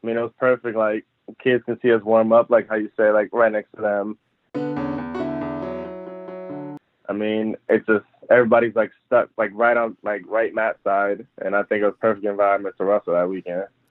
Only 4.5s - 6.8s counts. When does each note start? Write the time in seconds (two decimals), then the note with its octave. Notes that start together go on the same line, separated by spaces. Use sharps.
4.54 D3 B3
4.76 E2 C#4
4.98 E2
5.15 F#4
5.19 D3 E4
5.41 E2
5.62 F#3
5.85 F#3
6.07 F#3
6.28 F#3
6.49 D3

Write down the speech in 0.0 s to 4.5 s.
I mean, it was perfect. Like kids can see us warm up, like how you say, like right next to them.